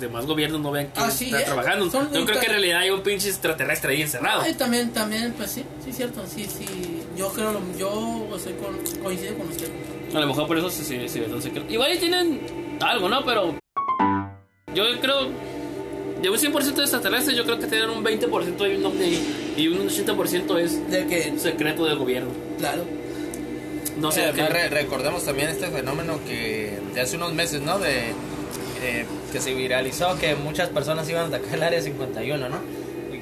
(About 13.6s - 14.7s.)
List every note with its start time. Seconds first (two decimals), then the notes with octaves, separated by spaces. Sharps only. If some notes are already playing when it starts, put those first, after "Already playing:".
13.77 C#6
13.88 C6
13.99 G2 A5 B5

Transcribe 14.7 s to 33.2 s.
yo creo, de un 100% de extraterrestres, yo creo que tienen un 20% hay un ovni ahí, y un 80% es De que, secreto del gobierno. claro. No sé. Eh, qué- re- recordemos también este fenómeno que de hace unos meses, ¿no? De eh, que se viralizó, que muchas personas iban a atacar el área 51, ¿no? Y